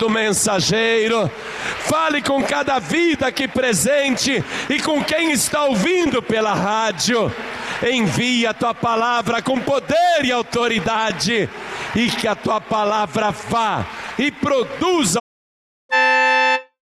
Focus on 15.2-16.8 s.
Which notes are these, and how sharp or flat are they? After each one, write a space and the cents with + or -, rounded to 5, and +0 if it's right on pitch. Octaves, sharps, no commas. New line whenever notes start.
C4 -15 A5 +0